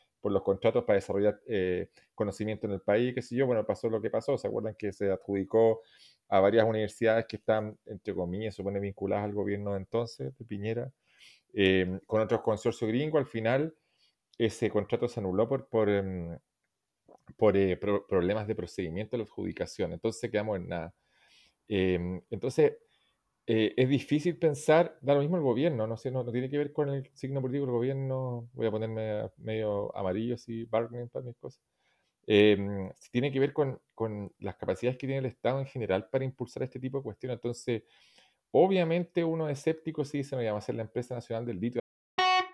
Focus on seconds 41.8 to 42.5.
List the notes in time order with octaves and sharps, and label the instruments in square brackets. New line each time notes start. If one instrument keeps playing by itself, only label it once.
[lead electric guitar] F#4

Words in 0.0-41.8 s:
por, los contratos para desarrollar eh, conocimiento en el país, qué sé yo, bueno, pasó lo que pasó, ¿se acuerdan que se adjudicó a varias universidades que están, entre comillas, supone vinculadas al gobierno de entonces, de Piñera, eh, con otros consorcios gringos, al final ese contrato se anuló por, por, em, por eh, problemas de procedimiento de la adjudicación. Entonces quedamos en nada. Em, entonces, eh, es difícil pensar, da lo mismo el gobierno, no sé, no, tiene que ver con el signo político del gobierno, voy a ponerme medio amarillo así, bargaining para mis cosas. Em, tiene que ver con, las capacidades que tiene el Estado en general para impulsar este tipo de cuestiones. Entonces, obviamente uno es escéptico si dice, no, vamos a ser la empresa nacional del litio,